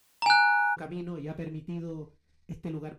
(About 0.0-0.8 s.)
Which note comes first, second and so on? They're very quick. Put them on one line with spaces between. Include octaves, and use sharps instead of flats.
A#5 G#5 F#6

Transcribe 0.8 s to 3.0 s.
camino y ha permitido este lugar